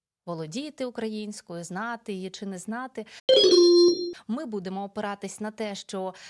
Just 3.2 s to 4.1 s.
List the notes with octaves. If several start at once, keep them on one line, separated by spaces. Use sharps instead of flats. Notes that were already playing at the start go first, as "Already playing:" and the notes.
C5
G#4
F#4
F4